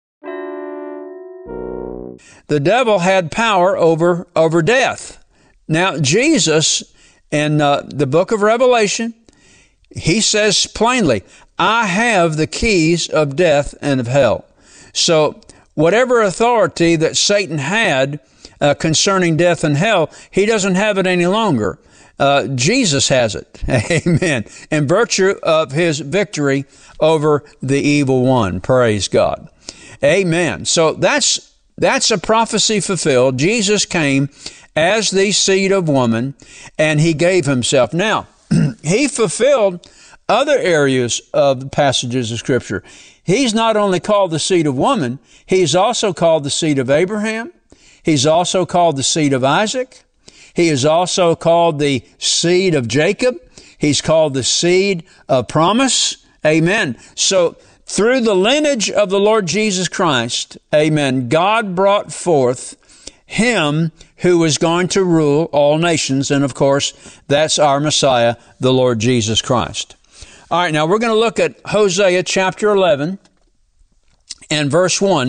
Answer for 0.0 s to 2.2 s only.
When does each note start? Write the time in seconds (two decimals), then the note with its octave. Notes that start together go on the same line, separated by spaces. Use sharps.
0.24 D4 F4 F#4 E5
1.47 F#1 B1 A#4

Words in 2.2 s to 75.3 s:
The devil had power over, over death. Now, Jesus, in uh, the book of Revelation, he says plainly, I have the keys of death and of hell. So whatever authority that Satan had uh, concerning death and hell, he doesn't have it any longer. Uh, Jesus has it. Amen. In virtue of his victory over the evil one. Praise God. Amen. So that's that's a prophecy fulfilled. Jesus came as the seed of woman and he gave himself. Now, he fulfilled other areas of the passages of scripture. He's not only called the seed of woman, he's also called the seed of Abraham. He's also called the seed of Isaac. He is also called the seed of Jacob. He's called the seed of promise. Amen. So through the lineage of the Lord Jesus Christ, amen, God brought forth him who was going to rule all nations. And of course, that's our Messiah, the Lord Jesus Christ. All right, now we're going to look at Hosea chapter 11 and verse 1.